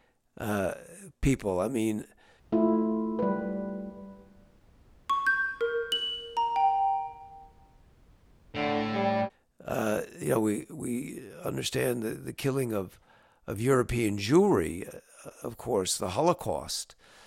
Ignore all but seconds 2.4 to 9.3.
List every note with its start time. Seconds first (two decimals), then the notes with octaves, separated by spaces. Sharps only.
2.52 A3 E4 F4
3.19 G3 B4
5.10 C#6
5.27 G6
5.61 A#4
5.92 F#7
6.37 A#5
6.56 G5
8.55 A2 D3
8.94 G3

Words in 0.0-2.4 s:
uh, people. I mean,